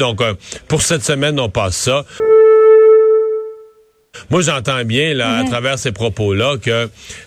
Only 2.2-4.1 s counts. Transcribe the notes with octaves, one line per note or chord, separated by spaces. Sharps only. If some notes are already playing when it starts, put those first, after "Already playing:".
Already playing: A4